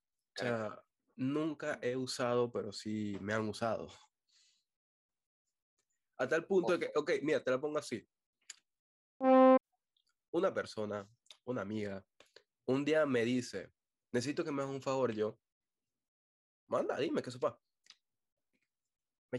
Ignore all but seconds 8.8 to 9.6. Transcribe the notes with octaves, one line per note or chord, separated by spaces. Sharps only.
C4